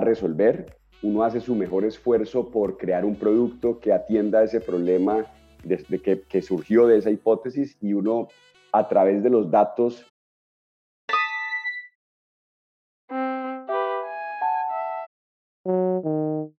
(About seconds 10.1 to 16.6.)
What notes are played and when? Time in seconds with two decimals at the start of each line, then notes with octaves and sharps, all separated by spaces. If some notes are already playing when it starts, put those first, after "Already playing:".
11.09 A5 D#6 B6
13.11 C4
13.69 G4 B4 E5
14.05 G#5
14.41 F#5 A5
14.71 E5
15.66 F#3
16.04 D#3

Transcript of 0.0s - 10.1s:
a resolver uno hace su mejor esfuerzo por crear un producto que atienda ese problema desde que, surgió de esa hipótesis y uno a través de los datos